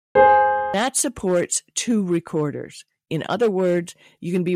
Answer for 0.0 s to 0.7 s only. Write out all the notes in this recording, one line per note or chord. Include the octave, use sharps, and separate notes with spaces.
G#4 C5